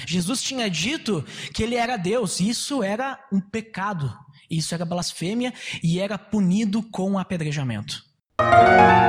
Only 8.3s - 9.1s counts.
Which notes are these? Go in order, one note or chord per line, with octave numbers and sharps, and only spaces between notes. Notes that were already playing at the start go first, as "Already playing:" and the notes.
A#2 D#5
F5
F#3 A#3
F#5
A#2 G#5
A5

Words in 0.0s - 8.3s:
Jesus tinha dito que ele era Deus. Isso era um pecado. Isso era blasfêmia e era punido com apedrejamento.